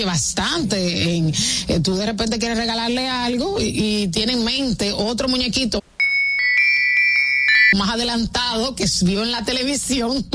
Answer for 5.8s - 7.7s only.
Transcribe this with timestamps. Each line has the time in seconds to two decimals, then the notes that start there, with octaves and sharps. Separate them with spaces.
6.00 C#7
6.39 B6
6.57 D7
6.77 D7
6.97 D7
7.16 C#7
7.48 A6
7.55 B6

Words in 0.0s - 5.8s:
bastante en, eh, tú de repente quieres regalarle algo y, y tiene en mente otro muñequito